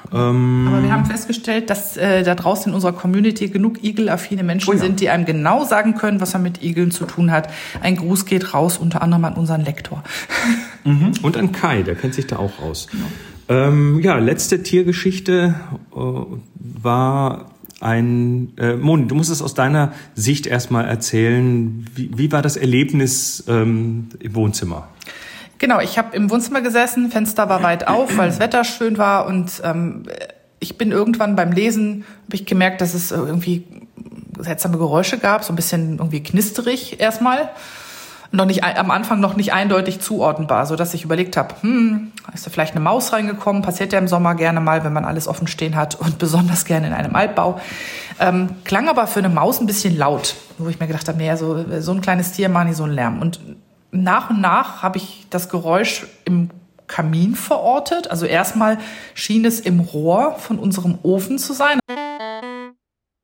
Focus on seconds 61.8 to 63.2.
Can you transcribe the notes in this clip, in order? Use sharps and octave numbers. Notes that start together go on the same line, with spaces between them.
B3
D4
A3
B3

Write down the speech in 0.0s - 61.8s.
Ähm, Aber wir haben festgestellt, dass äh, da draußen in unserer Community genug igelaffine Menschen Oh ja. sind, die einem genau sagen können, was er mit Igeln zu tun hat. Ein Gruß geht raus, unter anderem an unseren Lektor. Mhm. Und an Kai, der kennt sich da auch aus. Ähm, ja, letzte Tiergeschichte äh, war ein, äh, Moni, du musst es aus deiner Sicht erstmal erzählen. Wie, wie war das Erlebnis ähm, im Wohnzimmer? Genau, ich habe im Wohnzimmer gesessen, Fenster war weit auf, weil das Wetter schön war und ähm, ich bin irgendwann beim Lesen, habe ich gemerkt, dass es irgendwie seltsame Geräusche gab, so ein bisschen irgendwie knisterig erstmal noch nicht am Anfang noch nicht eindeutig zuordnenbar, so dass ich überlegt habe, hm, ist da vielleicht eine Maus reingekommen? Passiert ja im Sommer gerne mal, wenn man alles offen stehen hat und besonders gerne in einem Altbau. Ähm, klang aber für eine Maus ein bisschen laut, wo ich mir gedacht habe, naja, so, so ein kleines Tier macht nicht so einen Lärm. Und nach und nach habe ich das Geräusch im Kamin verortet. Also erstmal schien es im Rohr von unserem Ofen zu sein.